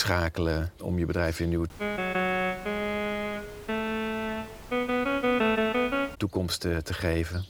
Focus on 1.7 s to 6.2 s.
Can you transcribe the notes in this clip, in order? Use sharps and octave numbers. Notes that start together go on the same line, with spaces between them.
G#3
F#3
F#3
G#3
A3
B3
B3
C#4
B3
A3
A3
B3
C#4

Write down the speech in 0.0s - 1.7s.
schakelen om je bedrijf een nieuwe